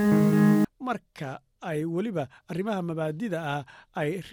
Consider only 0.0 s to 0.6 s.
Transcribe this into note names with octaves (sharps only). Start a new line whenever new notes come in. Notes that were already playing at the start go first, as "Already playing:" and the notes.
Already playing: G#3
D#3
G#3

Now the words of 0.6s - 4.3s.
marka ay weliba arrimaha mabaadida ah ay